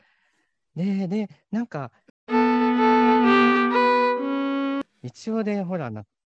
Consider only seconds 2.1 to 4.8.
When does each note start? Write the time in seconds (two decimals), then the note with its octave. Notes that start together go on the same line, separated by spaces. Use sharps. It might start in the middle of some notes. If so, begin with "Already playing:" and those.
2.30 B3 A4
2.78 A4
3.25 G4
3.72 B4
4.19 C#4